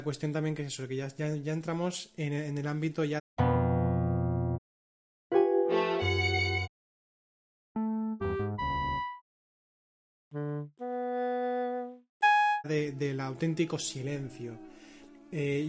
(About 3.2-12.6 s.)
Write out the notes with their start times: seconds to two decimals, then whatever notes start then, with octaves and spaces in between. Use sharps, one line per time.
3.38 F2 B2 B3
5.32 F4 G4 B4 C#5 G#5
5.67 F3 A3
6.01 F#2 F#5 C#7
7.76 A3
8.21 E2 G2 G4
8.39 G#2
8.59 D#1 C#2 B5
10.34 D3
10.81 B3
12.23 G#5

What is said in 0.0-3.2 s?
cuestión también que es eso, que ya, ya, ya entramos en, en, el ámbito ya